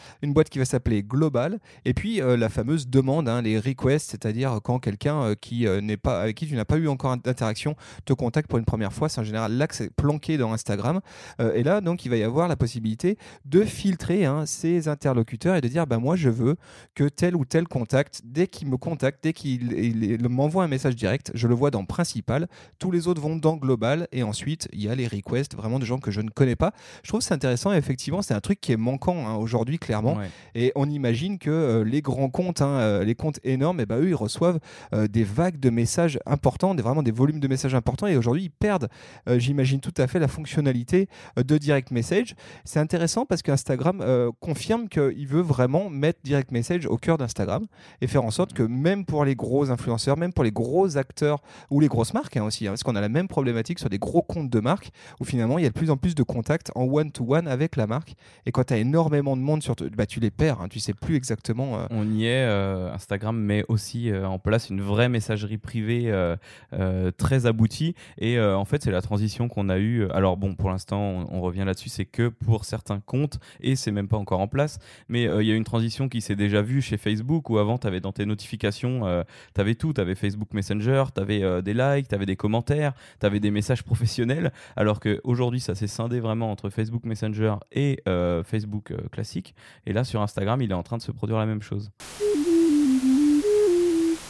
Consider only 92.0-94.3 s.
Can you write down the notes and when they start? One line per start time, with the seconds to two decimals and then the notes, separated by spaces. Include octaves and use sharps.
92.20 G#4
92.35 D4
92.45 F4
92.50 E4
92.69 D4
92.86 C4
93.01 C4
93.17 D4
93.43 G#4
93.67 F4
93.91 E4